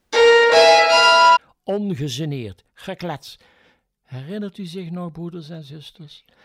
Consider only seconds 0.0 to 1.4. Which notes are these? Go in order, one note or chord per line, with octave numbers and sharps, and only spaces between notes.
A#4
E5 G#5
B5 F6